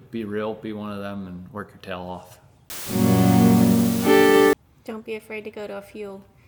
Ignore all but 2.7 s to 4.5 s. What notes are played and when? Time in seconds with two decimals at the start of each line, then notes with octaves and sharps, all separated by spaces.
2.90 F#2 A#2 F#3 G3 A#3
4.02 D4 G4 A4